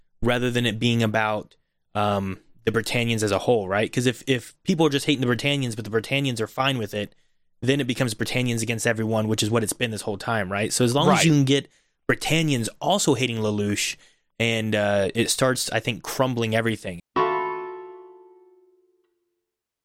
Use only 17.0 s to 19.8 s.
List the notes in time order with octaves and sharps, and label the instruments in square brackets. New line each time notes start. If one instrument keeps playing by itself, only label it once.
[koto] F4 A4 E5 [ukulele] F#4 B5